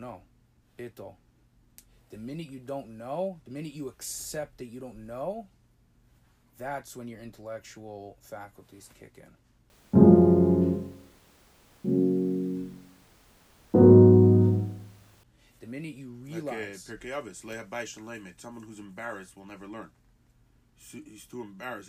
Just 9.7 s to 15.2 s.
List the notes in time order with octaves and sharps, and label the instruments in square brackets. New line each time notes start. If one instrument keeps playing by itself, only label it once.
[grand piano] F#2 C#3 F3 G#3
C#3 F#3 A#3 C#4
G#2 F#3 B3 D#4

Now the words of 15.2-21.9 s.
The minute you uh, realize, Pirkei Avos, Leah Baish someone who's embarrassed will never learn. He's too embarrassed.